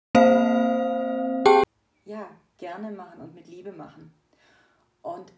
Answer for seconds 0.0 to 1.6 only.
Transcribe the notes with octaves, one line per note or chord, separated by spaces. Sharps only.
A#3 C4 C5 F5
G4 G#4 G5 A5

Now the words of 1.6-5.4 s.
ja gerne machen und mit Liebe machen. Und